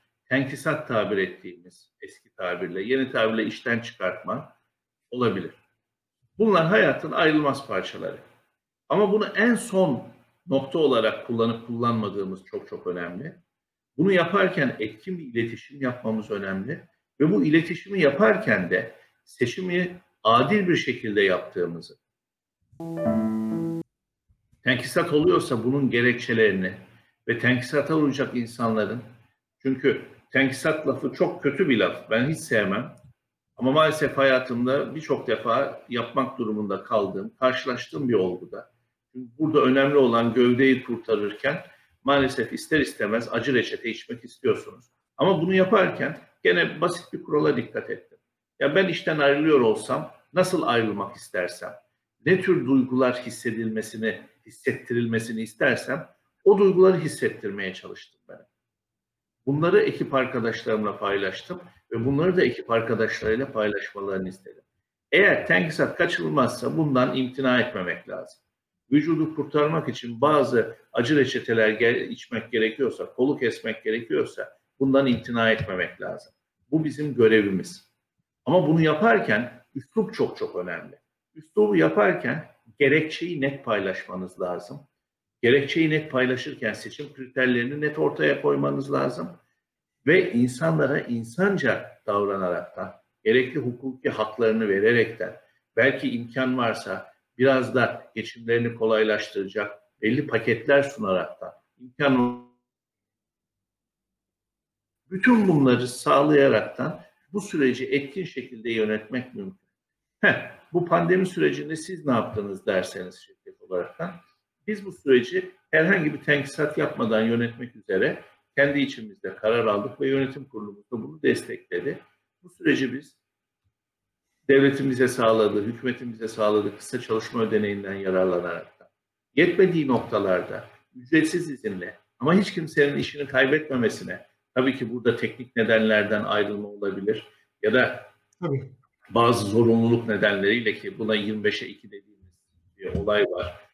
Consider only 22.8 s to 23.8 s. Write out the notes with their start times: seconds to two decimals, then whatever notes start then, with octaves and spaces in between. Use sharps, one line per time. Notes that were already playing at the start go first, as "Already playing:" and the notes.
Already playing: E3
22.97 D5
23.05 A2 E5
23.51 E3